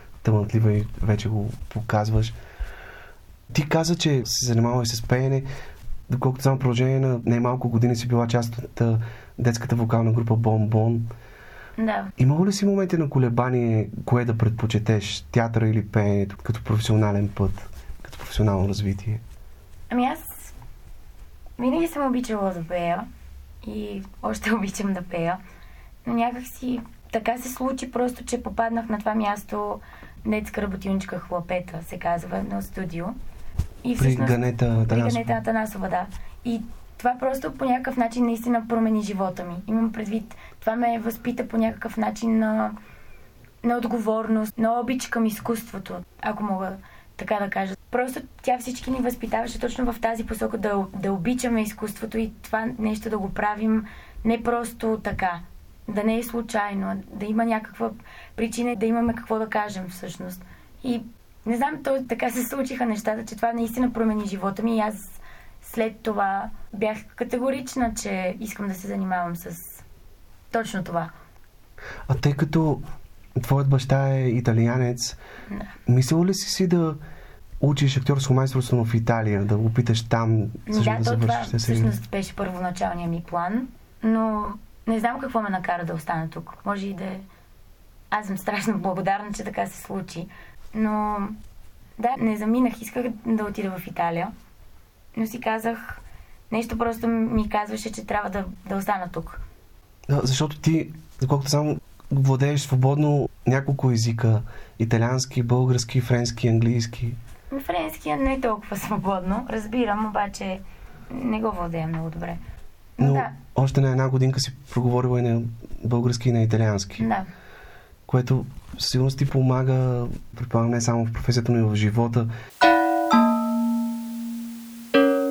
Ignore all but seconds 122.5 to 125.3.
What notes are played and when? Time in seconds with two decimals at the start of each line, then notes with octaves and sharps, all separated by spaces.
122.61 E4 D5 F5 F#5 B5 F#6
123.11 A#3 A5 E6
124.94 C#4 A#4 C#5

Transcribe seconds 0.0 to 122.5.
талантлива и вече го показваш. Ти каза, че се занимава и с пеене доколкото само продължение на най-малко години си била част от детската вокална група Бон Бон. Да. Имало ли си моменти на колебание, кое да предпочетеш, театъра или пеенето, като професионален път, като професионално развитие? Ами аз винаги съм обичала да пея и още обичам да пея, но някак си така се случи просто, че попаднах на това място детска работилничка Хлапета, се казва, едно студио. И всъщност, при Ганета Атанасова. При Ганета Атанасова, да. И това просто по някакъв начин наистина промени живота ми. Имам предвид, това ме възпита по някакъв начин на, на отговорност, на обич към изкуството, ако мога така да кажа. Просто тя всички ни възпитаваше точно в тази посока да, да обичаме изкуството и това нещо да го правим не просто така, да не е случайно, да има някаква причина, да имаме какво да кажем всъщност. И не знам, то така се случиха нещата, че това наистина промени живота ми и аз след това бях категорична, че искам да се занимавам с точно това. А тъй като твоят баща е италианец, да. мислила ли си си да учиш актьорско майсторство в Италия, да го опиташ там, също да, да завършиш това всъщност беше първоначалният ми план, но не знам какво ме накара да остана тук. Може и да е... Аз съм страшно благодарна, че така се случи. Но да, не заминах. Исках да отида в Италия. Но си казах, нещо просто ми казваше, че трябва да, да остана тук. Да, защото ти, доколкото само владееш свободно няколко езика. Италиански, български, френски, английски. Френския не е толкова свободно. Разбирам, обаче не го владея много добре. Но, да. още на една годинка си проговорила и на български и на италиански. Да което сигурно ти помага, предполагам, не само в професията, но и в живота,